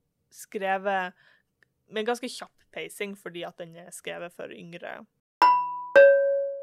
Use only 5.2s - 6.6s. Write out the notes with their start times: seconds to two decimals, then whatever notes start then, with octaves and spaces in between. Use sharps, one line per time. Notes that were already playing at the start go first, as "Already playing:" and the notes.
5.42 B5
5.96 C#5